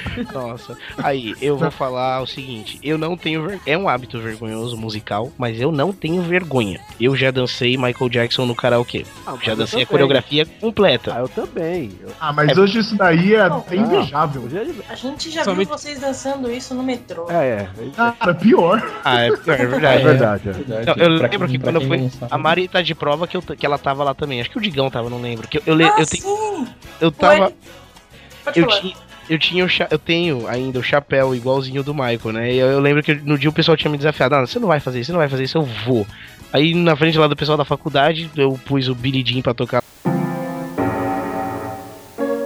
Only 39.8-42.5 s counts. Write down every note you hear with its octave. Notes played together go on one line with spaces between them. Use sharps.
E3 F3 C4
A#1 F#2 A2
A#3 C#4 C#5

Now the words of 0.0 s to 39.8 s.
Nossa. Aí, eu vou falar o seguinte: eu não tenho. ver- É um hábito vergonhoso musical, mas eu não tenho vergonha. Eu já dancei Michael Jackson no karaokê. Ah, Já eu dancei a coreografia completa. Ah, eu também. Eu, Ah, mas hoje isso daí é até Ah, invejável. é A gente já Somente- viu vocês dançando isso no metrô. É, é. Cara, pior. Ah, é, é É verdade. verdade. é. Verdade. Não, eu Pra lembro quem- que quando não sabe. A Mari tá de prova que, eu, que ela tava lá também. Acho que o Digão tava, não lembro. Que eu, eu, ah, eu, tenho- sim! eu tava. Eu tinha, eu tinha o cha- eu tenho ainda o chapéu igualzinho do Michael, né? E eu, eu lembro que no dia o pessoal tinha me desafiado, ah, você não vai fazer isso, você não vai fazer isso, eu vou. Aí na frente lá do pessoal da faculdade, eu pus o Billy Jean pra tocar